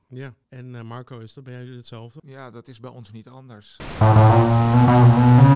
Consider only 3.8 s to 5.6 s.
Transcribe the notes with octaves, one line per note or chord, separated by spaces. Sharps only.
A2
A2
A#2
B2
B2
A#2
B2
C#3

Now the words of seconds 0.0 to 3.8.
Ja, en eh, Marco, is dat bij jou hetzelfde? Ja, dat is bij ons niet anders.